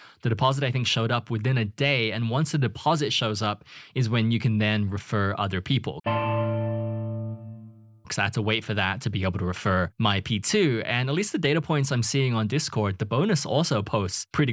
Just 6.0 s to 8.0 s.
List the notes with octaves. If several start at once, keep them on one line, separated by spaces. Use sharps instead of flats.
A2 D5 F5 A5 C6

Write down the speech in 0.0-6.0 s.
The deposit, I think, showed up within a day. And once the deposit shows up, is when you can then refer other people.